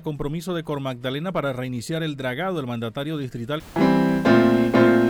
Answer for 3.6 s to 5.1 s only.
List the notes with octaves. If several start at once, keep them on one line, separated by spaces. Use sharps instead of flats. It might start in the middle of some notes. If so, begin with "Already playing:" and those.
E3 G3 C4
A#2 A3 C4 F4 C5
A#2 A3 C4 F4 C5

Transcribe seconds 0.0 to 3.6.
compromiso de Cor Magdalena para reiniciar el dragado. El mandatario distrital